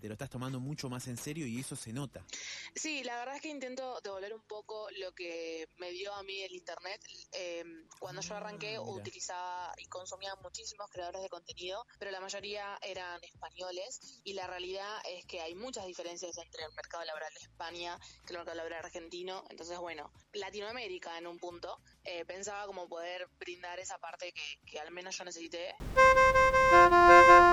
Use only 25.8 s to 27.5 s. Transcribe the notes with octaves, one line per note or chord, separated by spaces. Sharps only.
C5
C5
C5
C5
F4
F4
C5
F4